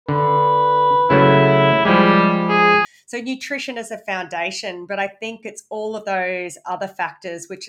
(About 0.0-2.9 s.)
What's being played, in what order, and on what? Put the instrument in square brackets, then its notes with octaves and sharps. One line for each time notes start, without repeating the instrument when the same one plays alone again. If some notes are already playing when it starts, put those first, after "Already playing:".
[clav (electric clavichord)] D3 [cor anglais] B4
[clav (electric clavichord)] C#3 F#3 A3 [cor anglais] E4
[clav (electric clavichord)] F3 G#3 [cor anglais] G3
[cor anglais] G#4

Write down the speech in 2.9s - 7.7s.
So, nutrition is a foundation, but I think it's all of those other factors, which